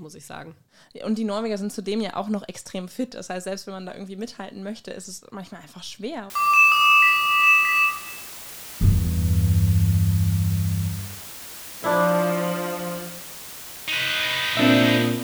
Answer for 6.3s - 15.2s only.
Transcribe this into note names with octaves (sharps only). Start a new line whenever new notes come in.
D6
E7
D#6
B6
E7
B6
E2 G2
F3 D4 E4
D#4 B4
A#2 C4 D4 E5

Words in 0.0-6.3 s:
muss ich sagen. Und die Norweger sind zudem ja auch noch extrem fit. Das heißt, selbst wenn man da irgendwie mithalten möchte, ist es manchmal einfach schwer.